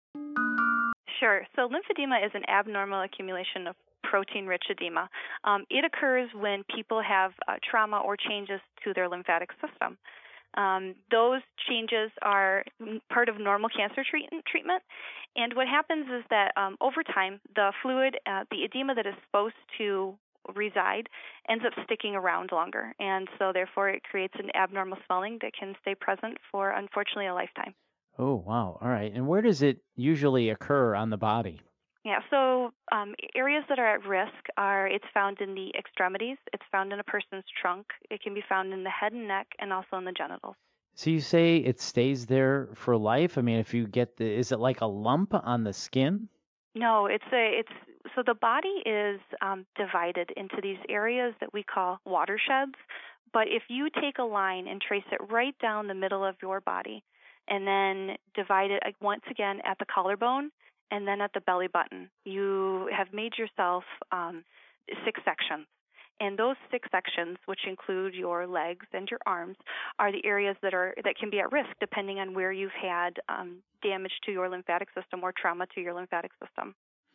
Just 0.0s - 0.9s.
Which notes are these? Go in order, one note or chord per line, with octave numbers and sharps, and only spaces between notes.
D4
A#3 D#6 F#6
A#3 D6 F6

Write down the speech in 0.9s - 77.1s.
Sure. So lymphedema is an abnormal accumulation of protein rich edema. Um, it occurs when people have uh, trauma or changes to their lymphatic system. Um, those changes are part of normal cancer treat- treatment. And what happens is that um, over time, the fluid, uh, the edema that is supposed to reside, ends up sticking around longer. And so, therefore, it creates an abnormal swelling that can stay present for, unfortunately, a lifetime. Oh, wow. All right. And where does it usually occur on the body? Yeah, so um, areas that are at risk are it's found in the extremities, it's found in a person's trunk, it can be found in the head and neck, and also in the genitals. So you say it stays there for life? I mean, if you get the, is it like a lump on the skin? No, it's a it's so the body is um, divided into these areas that we call watersheds. But if you take a line and trace it right down the middle of your body, and then divide it once again at the collarbone, and then at the belly button, you have made yourself um, six sections. And those six sections, which include your legs and your arms, are the areas that are that can be at risk depending on where you've had um, damage to your lymphatic system or trauma to your lymphatic system.